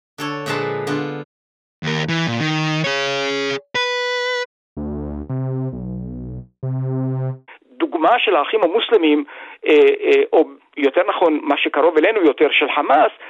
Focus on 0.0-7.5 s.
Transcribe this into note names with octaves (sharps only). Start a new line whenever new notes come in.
D3 A4 C#5
A#2 D3 F3 G#3 B4 A5
D3 B3 F4
D#2 A#4
E3
A#2
D#3
G#4 C#5
B4
D2
C3
B1
C3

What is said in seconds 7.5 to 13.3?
הדוגמה של האחים המוסלמים, או יותר נכון, מה שקרוב אלינו יותר, של חמאס,